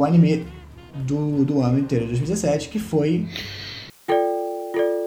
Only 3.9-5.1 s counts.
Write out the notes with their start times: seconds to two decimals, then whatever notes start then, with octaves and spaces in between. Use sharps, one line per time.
4.08 F4 A4 D5 G5
4.74 F4 A4 D5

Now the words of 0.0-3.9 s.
anime do, do ano inteiro de 2017, que foi